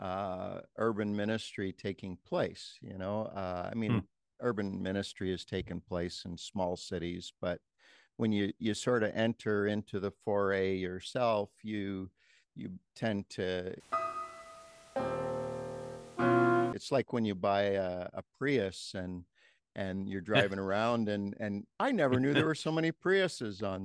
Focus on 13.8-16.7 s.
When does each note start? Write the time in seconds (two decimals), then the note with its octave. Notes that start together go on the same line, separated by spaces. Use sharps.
13.92 E5 D#6
14.96 D#1 C4
16.19 B2 E3 C#4 F4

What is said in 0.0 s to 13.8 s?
uh, urban ministry taking place. You know, uh, I mean, hmm. Urban ministry has taken place in small cities, but when you you sort of enter into the foray yourself, you you tend to.